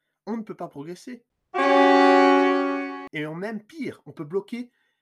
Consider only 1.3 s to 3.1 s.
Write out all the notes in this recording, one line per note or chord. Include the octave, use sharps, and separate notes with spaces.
C#4 F#4 G4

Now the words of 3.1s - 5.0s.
Et en même pire, on peut bloquer